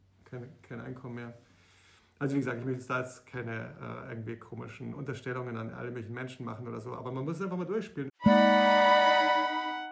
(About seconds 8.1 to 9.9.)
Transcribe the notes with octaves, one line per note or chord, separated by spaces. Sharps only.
G#3 A#3 D#4 D5 F#5 B5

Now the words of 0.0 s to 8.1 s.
keine, kein Einkommen mehr. Also wie gesagt, ich möchte jetzt da jetzt keine äh, irgendwie komischen Unterstellungen an alle möglichen Menschen machen oder so, aber man muss es einfach mal durchspielen.